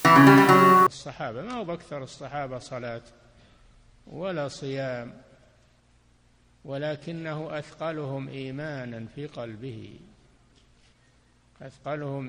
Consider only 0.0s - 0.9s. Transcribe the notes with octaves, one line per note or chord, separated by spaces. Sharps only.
E3
C#3
G3
G3
F#3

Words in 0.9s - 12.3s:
الصحابة؟ ما هو بأكثر الصحابة صلاة ولا صيام ولكنه أثقلهم إيمانا في قلبه. أثقلهم